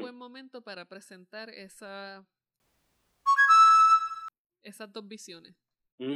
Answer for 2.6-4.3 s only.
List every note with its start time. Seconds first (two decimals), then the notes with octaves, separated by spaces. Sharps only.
3.27 C#6
3.37 G#6
3.48 E6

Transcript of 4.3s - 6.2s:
esas dos visiones.